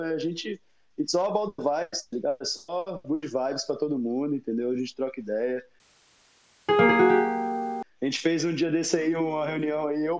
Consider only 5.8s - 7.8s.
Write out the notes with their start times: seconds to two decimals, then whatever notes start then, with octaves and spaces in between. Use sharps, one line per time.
6.69 G#4
6.79 A#3
6.89 G#4
6.99 F#4
7.09 G4